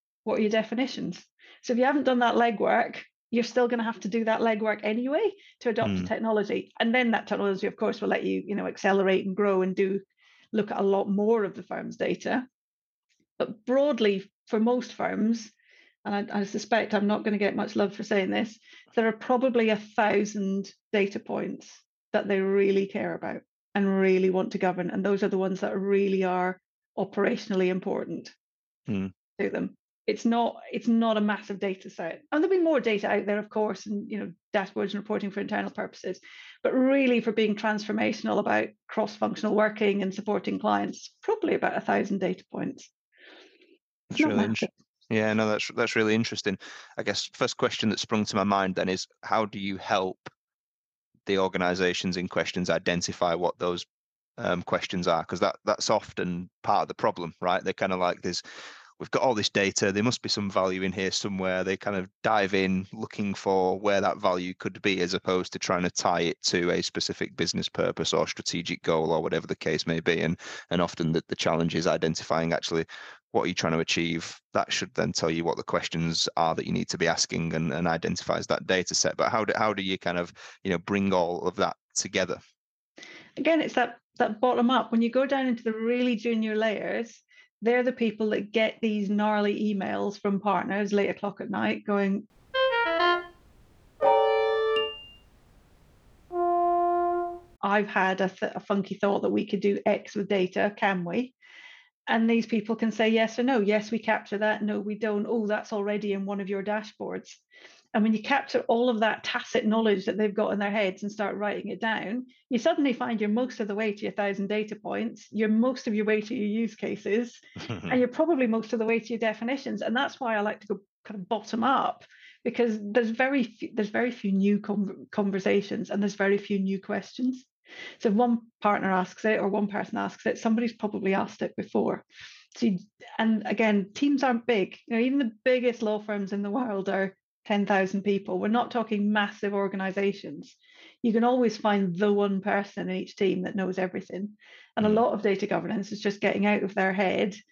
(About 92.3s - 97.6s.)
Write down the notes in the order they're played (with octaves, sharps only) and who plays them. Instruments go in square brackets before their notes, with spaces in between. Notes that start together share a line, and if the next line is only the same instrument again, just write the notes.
[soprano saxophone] C5
A#4
E4
F4
[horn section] A4 D5 [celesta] C#5 G5 A#5
[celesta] F7
[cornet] F4